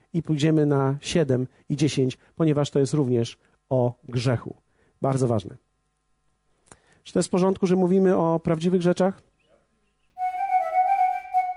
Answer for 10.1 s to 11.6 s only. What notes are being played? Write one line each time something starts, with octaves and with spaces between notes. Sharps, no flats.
F#5
G5
F#5
E5
F#5
G5
F#5
G5
F#5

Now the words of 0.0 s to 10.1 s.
i pójdziemy na 7 i 10, ponieważ to jest również o grzechu. Bardzo ważne. Czy to jest w porządku, że mówimy o prawdziwych rzeczach?